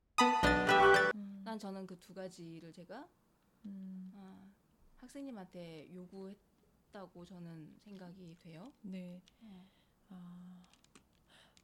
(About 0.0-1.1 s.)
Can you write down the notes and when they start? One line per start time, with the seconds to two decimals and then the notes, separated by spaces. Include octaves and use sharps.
0.18 B3 A5 B5 D#6
0.43 B1 B2 D4 D#5 A6
0.67 A3 G4 B4 E5
0.80 C#6 F#6
0.94 G3 G6 A6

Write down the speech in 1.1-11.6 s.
음, 난 저는 그 두 가지를 제가 음, 아, 학생님한테 요구했 다고 저는 생각이 돼요. 네, 어. 아,